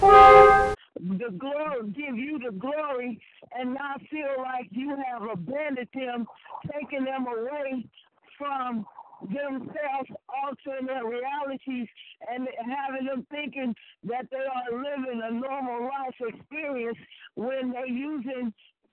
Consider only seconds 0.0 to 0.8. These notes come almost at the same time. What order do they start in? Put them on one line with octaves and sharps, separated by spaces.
G4 G#4 C5